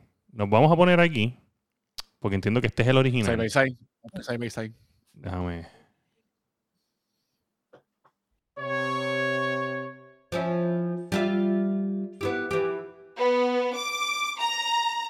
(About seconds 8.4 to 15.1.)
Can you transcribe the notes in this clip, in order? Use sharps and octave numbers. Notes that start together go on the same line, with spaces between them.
C3 C#5
F3 C#4 E4
G3 F4 E5
B3 E4 G4
E3 G4
B3
D6
A#5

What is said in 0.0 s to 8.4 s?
nos vamos a poner aquí. Porque entiendo que este es el original. by side. Side by side. Déjame.